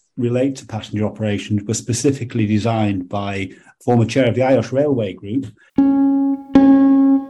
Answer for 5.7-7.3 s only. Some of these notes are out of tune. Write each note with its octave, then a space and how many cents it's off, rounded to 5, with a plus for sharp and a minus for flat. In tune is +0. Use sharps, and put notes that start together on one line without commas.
C#4 -10
C#4 -30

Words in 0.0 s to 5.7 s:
relate to passenger operations were specifically designed by former chair of the IOSH Railway Group,